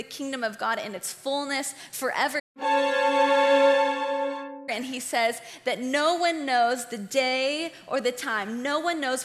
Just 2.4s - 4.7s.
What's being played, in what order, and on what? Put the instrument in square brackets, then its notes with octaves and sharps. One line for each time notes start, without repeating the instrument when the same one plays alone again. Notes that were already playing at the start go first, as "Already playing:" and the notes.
[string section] C#4 C5 C#5 A5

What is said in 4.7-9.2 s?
And he says that no one knows the day or the time, no one knows